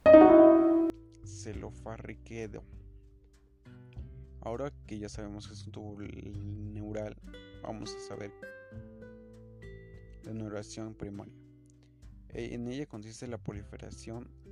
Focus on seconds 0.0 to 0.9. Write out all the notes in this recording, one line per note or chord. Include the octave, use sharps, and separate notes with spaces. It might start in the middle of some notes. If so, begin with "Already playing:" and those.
D#5
D#4
F#4
E4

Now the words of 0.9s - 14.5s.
celofarriquedo. Ahora que ya sabemos que es un tubo neural, vamos a saber la neuración primaria. E, en ella consiste la proliferación